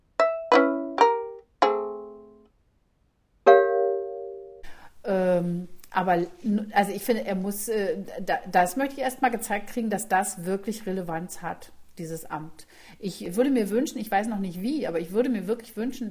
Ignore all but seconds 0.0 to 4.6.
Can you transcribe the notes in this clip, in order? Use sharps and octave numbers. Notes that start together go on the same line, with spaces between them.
E5
C#4 E4 B4
G4 A#4
A3 C4 G#4
G4 A#4 C#5 F5